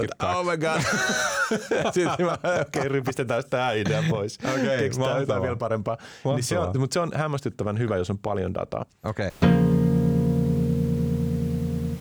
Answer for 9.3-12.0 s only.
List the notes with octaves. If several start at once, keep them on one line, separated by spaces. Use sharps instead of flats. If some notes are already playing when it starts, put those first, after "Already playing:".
E2 C#3 F3 A#3